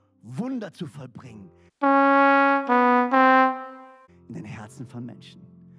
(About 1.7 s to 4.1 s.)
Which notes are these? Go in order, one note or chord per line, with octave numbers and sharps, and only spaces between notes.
C#4
B3
C4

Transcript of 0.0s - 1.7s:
Wunder zu vollbringen